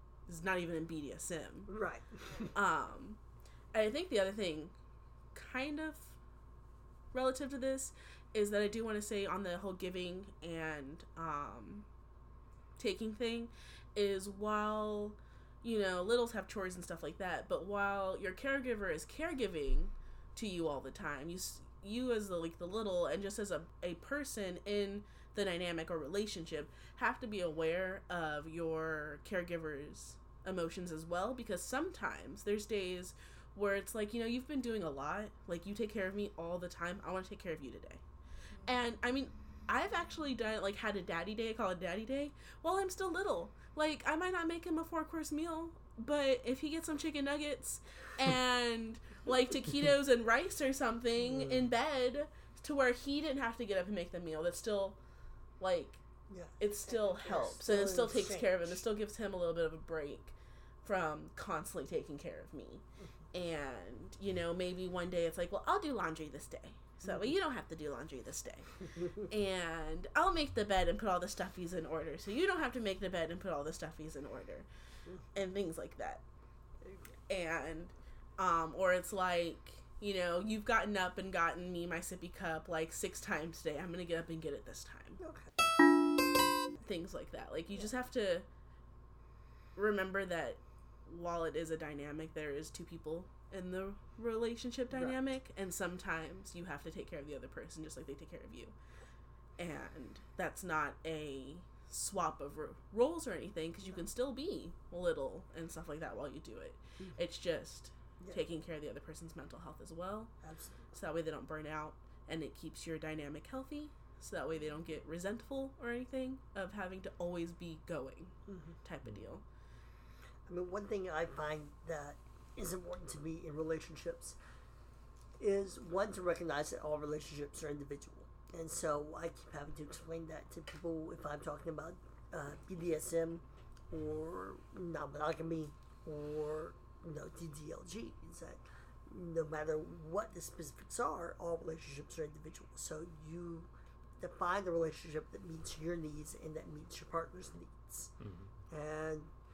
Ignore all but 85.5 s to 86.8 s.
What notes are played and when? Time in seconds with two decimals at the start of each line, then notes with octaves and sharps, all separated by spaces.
85.59 E5
85.79 D4 F4
86.18 C5
86.35 C5 B5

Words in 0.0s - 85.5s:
is not even in BDSM. Right. Um, and I think the other thing, kind of relative to this, is that I do want to say on the whole giving and um, taking thing, is while you know littles have chores and stuff like that, but while your caregiver is caregiving to you all the time, you you as the like the little and just as a, a person in the dynamic or relationship have to be aware of your caregiver's emotions as well because sometimes there's days where it's like you know you've been doing a lot like you take care of me all the time i want to take care of you today. And i mean i've actually done like had a daddy day I call it daddy day while i'm still little. Like i might not make him a four course meal but if he gets some chicken nuggets and like taquitos and rice or something in mm. bed to where he didn't have to get up and make the meal that's still like Yeah. it still helps and it still takes care of him. It still gives him a little bit of a break from constantly taking care of me. And, you know, maybe one day it's like, well, I'll do laundry this day. So that way you don't have to do laundry this day. and I'll make the bed and put all the stuffies in order. So you don't have to make the bed and put all the stuffies in order. And things like that. And, um, or it's like, you know, you've gotten up and gotten me my sippy cup like six times today. I'm going to get up and get it this time Okay.